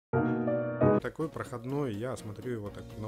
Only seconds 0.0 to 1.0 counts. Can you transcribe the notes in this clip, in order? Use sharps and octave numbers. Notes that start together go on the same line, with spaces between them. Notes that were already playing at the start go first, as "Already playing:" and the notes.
B2 A#3 D#4 A#4
D5
B2 G#3 B3 D#4 D#5